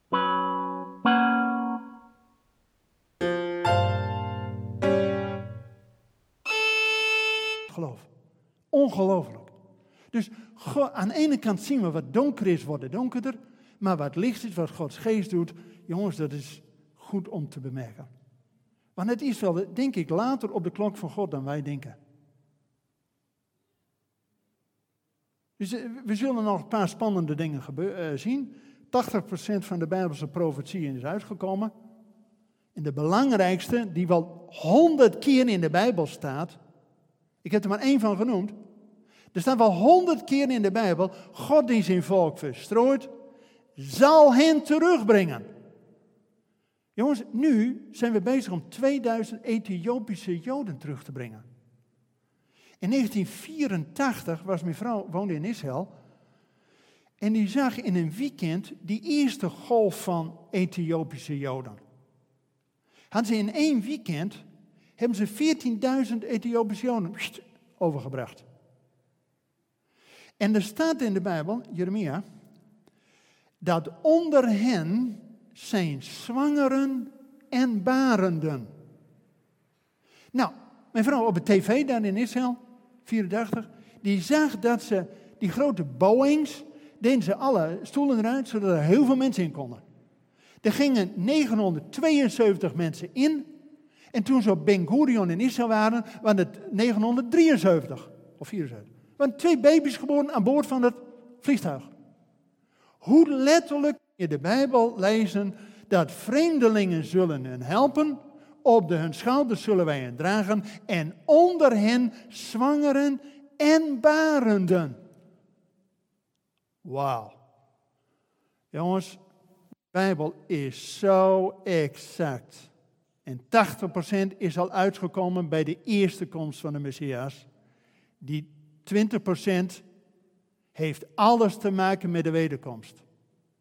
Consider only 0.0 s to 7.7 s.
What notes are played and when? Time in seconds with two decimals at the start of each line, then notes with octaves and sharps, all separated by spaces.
0.12 F#3 C#4 B4
1.05 A#3 C#4 B4 F#5
3.21 F3
3.65 G2 A#2 C5 F5 A5
4.82 G3 C#4
6.46 A4 E6